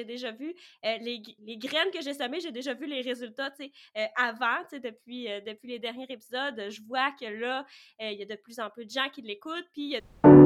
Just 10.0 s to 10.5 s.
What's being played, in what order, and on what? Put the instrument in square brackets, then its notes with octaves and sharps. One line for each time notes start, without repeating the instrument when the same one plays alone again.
[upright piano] D3 F#3 B3 D4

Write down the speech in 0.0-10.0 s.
déjà vu euh, les, les, graines que j'ai semées, j'ai déjà vu les résultats, tu sais, euh, avant, tu sais, depuis, euh, depuis les derniers épisodes, je vois que là, il y a de plus en plus de gens qui l'écoutent, puis il y a